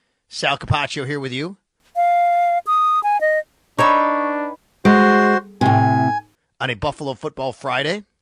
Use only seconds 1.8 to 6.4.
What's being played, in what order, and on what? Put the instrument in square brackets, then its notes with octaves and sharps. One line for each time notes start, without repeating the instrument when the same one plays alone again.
[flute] F5
D#6
G#5
D#5
[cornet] D4 [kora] D#4 C#5 E5 [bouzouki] B4 G5 [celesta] C#6
[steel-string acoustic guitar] G#3 [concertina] F#4 C5 C6
[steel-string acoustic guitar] A2 C3 [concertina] G#5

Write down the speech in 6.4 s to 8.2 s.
on a Buffalo Football Friday